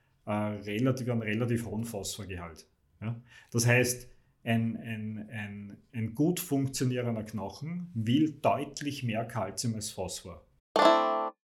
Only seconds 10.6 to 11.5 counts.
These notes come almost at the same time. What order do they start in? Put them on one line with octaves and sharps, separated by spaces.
A3 D4 C4 E4